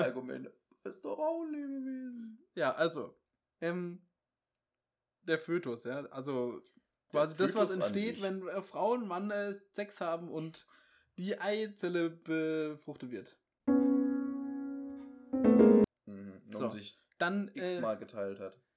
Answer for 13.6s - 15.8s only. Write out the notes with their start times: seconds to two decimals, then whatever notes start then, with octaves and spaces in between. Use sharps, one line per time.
13.67 B3 C#4
15.33 C4
15.44 A3 B3
15.59 G#3 A#3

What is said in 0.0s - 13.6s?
Argument. Ist doch auch ein Lebewesen. Ja, also, ähm, der Fötus, ja, also quasi das, was entsteht, wenn äh, Frauen und Mann äh, Sex haben und die Eizelle befruchtet wird.